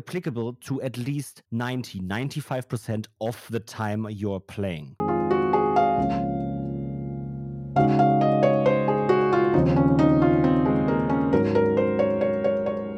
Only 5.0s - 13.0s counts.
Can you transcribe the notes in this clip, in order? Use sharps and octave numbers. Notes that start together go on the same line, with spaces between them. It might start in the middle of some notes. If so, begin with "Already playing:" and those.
Already playing: F2 D#3 G#3 C4 G#4
F4
F#4
G#4
F5
C#2 C#3 F3 A#3 C#4
C#3 G#3 D#4 F#4 F5
F5
D#5
C#5
C5
G#4
F#4
F4
D#2 C#3 F3 C4 D#4
C#4
D#4
F4
C4
G#3
A#3
C#4
G#2 F#3 C#4 A#4
A#4
C5
C#5
C#5
C#5
C#5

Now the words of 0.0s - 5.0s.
applicable to at least 90, 95% of the time you're playing